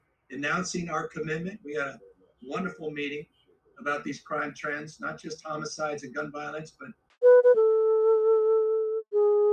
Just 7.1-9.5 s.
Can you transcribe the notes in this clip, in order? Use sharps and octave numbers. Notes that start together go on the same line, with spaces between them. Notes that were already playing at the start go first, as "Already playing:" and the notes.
B4
B4
A4
G#4